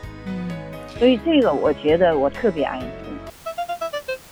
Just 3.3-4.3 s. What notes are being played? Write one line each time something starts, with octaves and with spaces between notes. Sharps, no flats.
E5
F5
F5
E5
D5
C5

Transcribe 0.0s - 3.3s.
嗯，所以这个我觉得我特别安心。